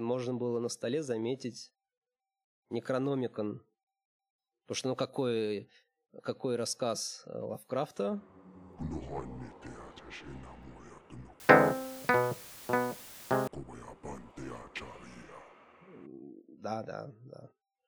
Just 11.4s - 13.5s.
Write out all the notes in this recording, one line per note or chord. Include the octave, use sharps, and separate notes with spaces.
E2 D3 G#3 B3 C4
B3
B2
B2 B3
C3 G#3